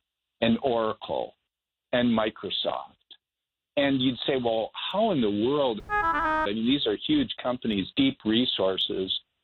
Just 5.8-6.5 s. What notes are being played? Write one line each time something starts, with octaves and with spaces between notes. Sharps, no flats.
G#4
E4
D4
E4
D#4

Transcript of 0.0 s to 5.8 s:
and Oracle and Microsoft. And you'd say, well, how in the world?